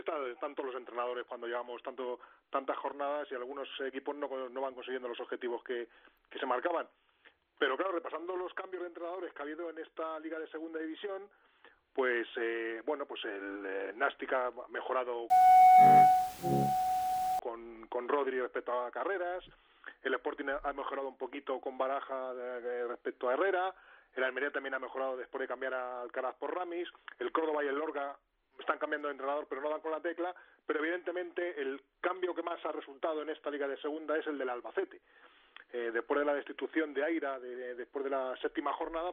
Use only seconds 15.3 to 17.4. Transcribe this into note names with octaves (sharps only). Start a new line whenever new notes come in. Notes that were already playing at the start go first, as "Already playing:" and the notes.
Already playing: F#5
D3 G3 A#3
C#2 C#3 F3 F#5